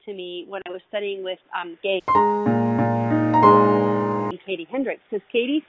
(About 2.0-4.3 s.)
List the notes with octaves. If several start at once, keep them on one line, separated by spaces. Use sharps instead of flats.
C6
G#3 A#5
A#2
A#2
D#4
A#5
G#3 C6